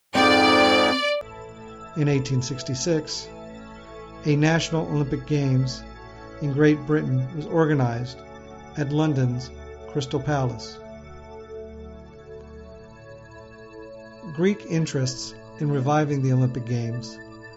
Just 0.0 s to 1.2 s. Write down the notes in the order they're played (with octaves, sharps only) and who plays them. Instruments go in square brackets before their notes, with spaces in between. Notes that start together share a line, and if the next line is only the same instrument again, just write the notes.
[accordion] F2 G#2 [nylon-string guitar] C4 G5 [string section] D5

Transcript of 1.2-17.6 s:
In 1866, a National Olympic Games in Great Britain was organized at London's Crystal Palace. Greek interests in reviving the Olympic Games